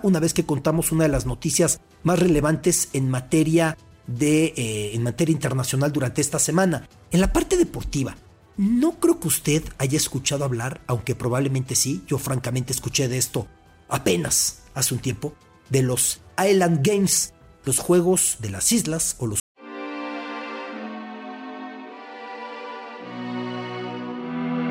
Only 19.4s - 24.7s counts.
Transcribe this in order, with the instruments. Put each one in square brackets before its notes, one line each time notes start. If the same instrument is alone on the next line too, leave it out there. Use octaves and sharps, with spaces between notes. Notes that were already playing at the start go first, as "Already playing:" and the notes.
[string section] A#3 D4 G4 C5
A3 C4 D#4 F#4
A#3 D4 G4 B4
B2 F#3 B3 D#4 F#4
E3 G3 B3